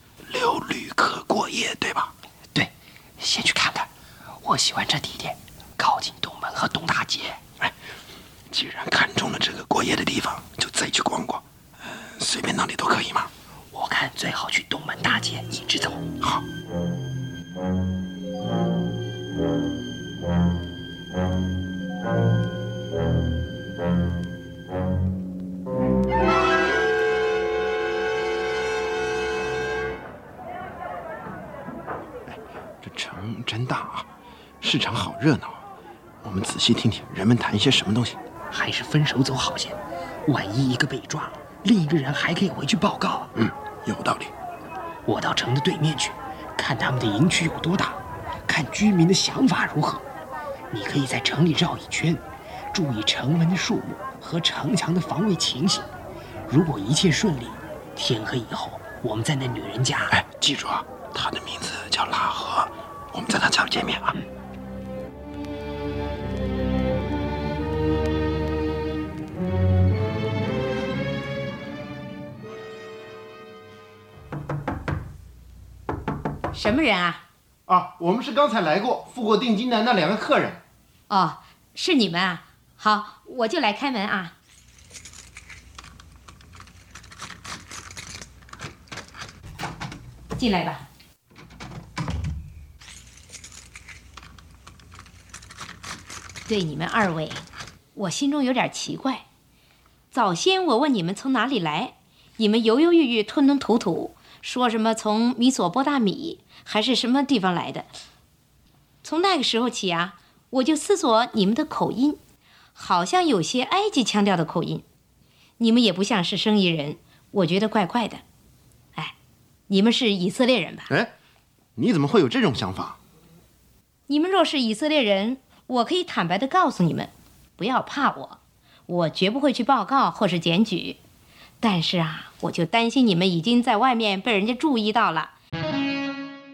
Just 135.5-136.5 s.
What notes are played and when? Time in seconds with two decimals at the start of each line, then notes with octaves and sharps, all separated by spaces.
135.53 E3
135.63 D#4
135.72 C#4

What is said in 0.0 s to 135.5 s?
留旅客过夜，对吧？对，先去看看。我喜欢这地点，靠近东门和东大街。哎，既然看中了这个过夜的地方，就再去逛逛。呃，随便哪里都可以吗？我看最好去东门大街一直走。好。哎，这城真大啊！市场好热闹，我们仔细听听人们谈一些什么东西。还是分手走好些，万一一个被抓了，另一个人还可以回去报告。嗯，有道理。我到城的对面去，看他们的营区有多大，看居民的想法如何。你可以在城里绕一圈，注意城门的数目和城墙的防卫情形。如果一切顺利，天黑以后，我们在那女人家。哎，记住啊，她的名字叫拉赫，我们在她家见面啊。什么人啊？啊，我们是刚才来过、付过定金的那两个客人。哦，是你们啊！好，我就来开门啊。进来吧。对你们二位，我心中有点奇怪。早先我问你们从哪里来，你们犹犹豫豫、吞吞吐吐，说什么从米索波大米还是什么地方来的。从那个时候起啊，我就思索你们的口音，好像有些埃及腔调的口音。你们也不像是生意人，我觉得怪怪的。哎，你们是以色列人吧？哎，你怎么会有这种想法？你们若是以色列人，我可以坦白的告诉你们，不要怕我，我绝不会去报告或是检举。但是啊，我就担心你们已经在外面被人家注意到了，